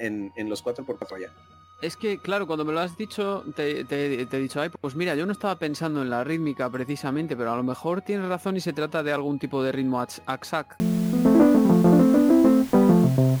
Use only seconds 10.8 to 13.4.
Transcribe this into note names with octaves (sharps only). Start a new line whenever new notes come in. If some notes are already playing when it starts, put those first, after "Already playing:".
Already playing: F3 A3
B3
A3 C4
E4
B3 D4
A3 C4
G3
F3 A3
F3 A3
D4
A3 C4
B3 D4
C4 E4
A3 C4
G3 B3
F3 A3
C3
C3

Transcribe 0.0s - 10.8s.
en, en los 4x4 allá. Es que, claro, cuando me lo has dicho, te, te- te he dicho, ay, pues mira, yo no estaba pensando en la rítmica precisamente, pero a lo mejor tienes razón y se trata de algún tipo de ritmo axac,